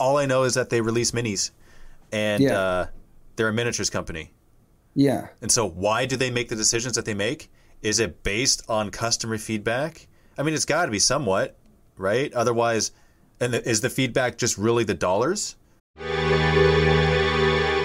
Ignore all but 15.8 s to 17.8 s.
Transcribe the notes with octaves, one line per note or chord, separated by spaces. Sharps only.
D#2 G4 G#4 B4 C#6 A6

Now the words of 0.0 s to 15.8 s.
all I know is that they release minis, and yeah. uh, they're a miniatures company. Yeah. And so why do they make the decisions that they make? Is it based on customer feedback? I mean, it's got to be somewhat, right? Otherwise, and the, is the feedback just really the dollars?